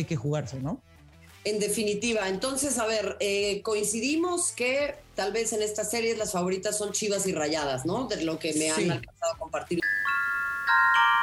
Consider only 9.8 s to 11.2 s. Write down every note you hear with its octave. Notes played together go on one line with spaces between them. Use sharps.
G#6 A6 B6
C#6 F6 E7
A#5 C6 F6 G6 G#6 A#6
A#5 D6 D7 E7 F#7 G7